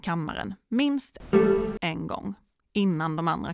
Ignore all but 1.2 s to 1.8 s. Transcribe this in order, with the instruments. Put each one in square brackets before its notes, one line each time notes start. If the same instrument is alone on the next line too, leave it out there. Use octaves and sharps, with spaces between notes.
[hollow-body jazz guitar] G3 A3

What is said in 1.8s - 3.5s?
en gång innan de andra